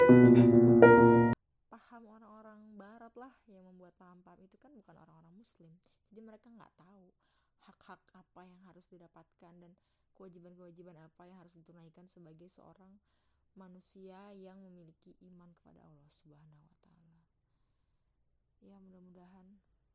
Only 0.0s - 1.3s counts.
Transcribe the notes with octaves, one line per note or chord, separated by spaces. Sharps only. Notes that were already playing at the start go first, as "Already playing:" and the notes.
Already playing: B4
B2
A#2
A#2
A#2
A#2
A#2 A#4
A#2
A#2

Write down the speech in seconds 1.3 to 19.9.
paham orang-orang barat lah yang membuat paham-paham itu kan bukan orang-orang muslim. Jadi mereka nggak tahu hak-hak apa yang harus didapatkan dan kewajiban-kewajiban apa yang harus ditunaikan sebagai seorang manusia yang memiliki iman kepada Allah Subhanahu wa taala. Ya, mudah-mudahan